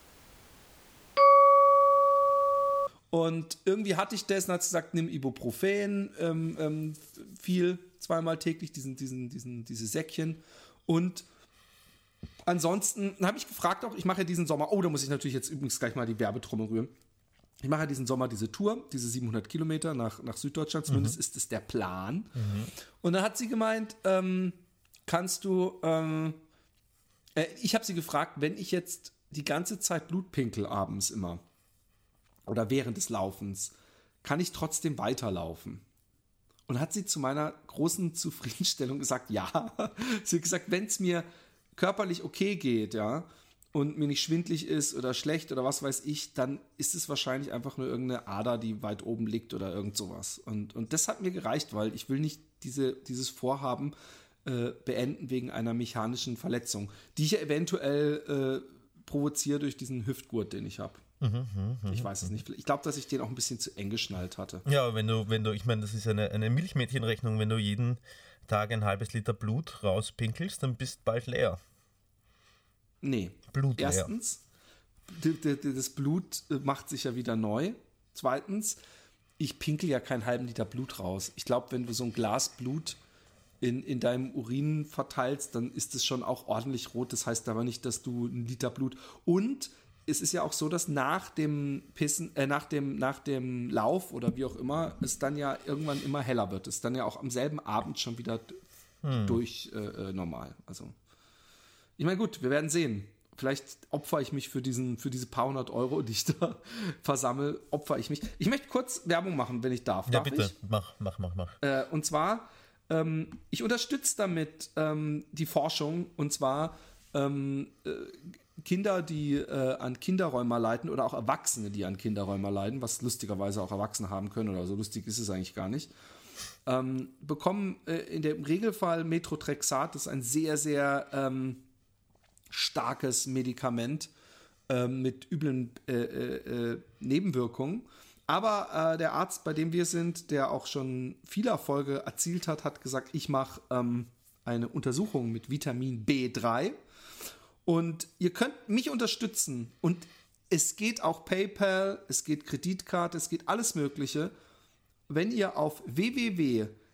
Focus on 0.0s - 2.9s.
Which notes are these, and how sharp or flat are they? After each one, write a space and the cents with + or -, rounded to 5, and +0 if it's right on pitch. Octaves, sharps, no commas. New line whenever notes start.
C#5 +0 C#6 +40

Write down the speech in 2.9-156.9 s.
Und irgendwie hatte ich das und hat sie gesagt, nimm Ibuprofen, ähm, ähm, viel, zweimal täglich, diesen, diesen, diesen, diese Säckchen. Und ansonsten habe ich gefragt auch, ich mache ja diesen Sommer, oh, da muss ich natürlich jetzt übrigens gleich mal die Werbetrommel rühren. ich mache ja diesen Sommer diese Tour, diese 700 Kilometer nach, nach Süddeutschland, zumindest ist es der Plan. Und dann hat sie gemeint, ähm, kannst du, ähm, äh, ich habe sie gefragt, wenn ich jetzt die ganze Zeit Blutpinkel abends immer oder während des Laufens, kann ich trotzdem weiterlaufen? Und hat sie zu meiner großen Zufriedenstellung gesagt, ja. sie hat gesagt, wenn es mir körperlich okay geht, ja, und mir nicht schwindlig ist oder schlecht oder was weiß ich, dann ist es wahrscheinlich einfach nur irgendeine Ader, die weit oben liegt oder irgend sowas. Und, und das hat mir gereicht, weil ich will nicht diese, dieses Vorhaben äh, beenden wegen einer mechanischen Verletzung, die ich ja eventuell äh, provoziere durch diesen Hüftgurt, den ich habe. Ich weiß es nicht. Ich glaube, dass ich den auch ein bisschen zu eng geschnallt hatte. Ja, wenn du, wenn du, ich meine, das ist eine, eine Milchmädchenrechnung, wenn du jeden Tag ein halbes Liter Blut rauspinkelst, dann bist bald leer. Nee. Blut leer. Erstens, das Blut äh, macht sich ja wieder neu. Zweitens, ich pinkel ja keinen halben Liter Blut raus. Ich glaube, wenn du so ein Glas Blut in, in deinem Urin verteilst, dann ist es schon auch ordentlich rot. Das heißt aber nicht, dass du einen Liter Blut. Und es ist ja auch so, dass nach dem Pissen, äh, nach dem, nach dem Lauf oder wie auch immer, es dann ja irgendwann immer heller wird. Es ist dann ja auch am selben Abend schon wieder d- durch äh, äh, normal. Also. Ich meine, gut, wir werden sehen. Vielleicht opfer ich mich für diesen, für diese paar hundert Euro, die ich da versammle, opfer ich mich. Ich möchte kurz Werbung machen, wenn ich darf. Ja, darf bitte, Ich? mach, mach, mach, mach. Äh, und zwar, ähm, ich unterstütze damit ähm, die Forschung und zwar ähm, äh, Kinder, die äh, an Kinderräumer leiden oder auch Erwachsene, die an Kinderräumer leiden, was lustigerweise auch Erwachsene haben können oder so lustig ist es eigentlich gar nicht, ähm, bekommen äh, in dem Regelfall Metrotrexat, das ist ein sehr, sehr ähm, starkes Medikament ähm, mit üblen äh, äh, äh, Nebenwirkungen. Aber äh, der Arzt, bei dem wir sind, der auch schon viele Erfolge erzielt hat, hat gesagt, ich mache ähm, eine Untersuchung mit Vitamin B3 und ihr könnt mich unterstützen und es geht auch PayPal, es geht Kreditkarte, es geht alles Mögliche. Wenn ihr auf www